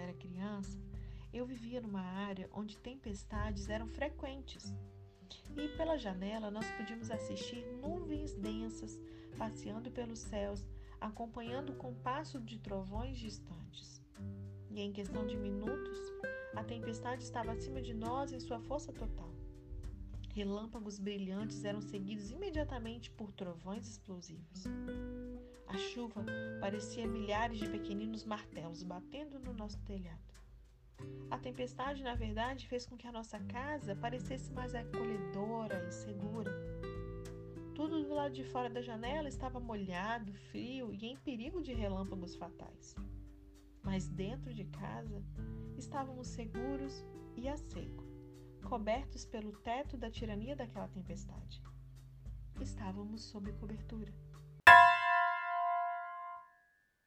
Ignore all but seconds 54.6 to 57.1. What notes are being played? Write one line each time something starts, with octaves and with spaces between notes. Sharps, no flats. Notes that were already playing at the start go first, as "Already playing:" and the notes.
F5 B5 C6 G#6 A6 E7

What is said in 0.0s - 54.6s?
era criança, eu vivia numa área onde tempestades eram frequentes e pela janela nós podíamos assistir nuvens densas passeando pelos céus, acompanhando o compasso de trovões distantes. E em questão de minutos, a tempestade estava acima de nós em sua força total. Relâmpagos brilhantes eram seguidos imediatamente por trovões explosivos. A chuva parecia milhares de pequeninos martelos batendo no nosso telhado. A tempestade, na verdade, fez com que a nossa casa parecesse mais acolhedora e segura. Tudo do lado de fora da janela estava molhado, frio e em perigo de relâmpagos fatais. Mas dentro de casa estávamos seguros e a seco, cobertos pelo teto da tirania daquela tempestade. Estávamos sob cobertura.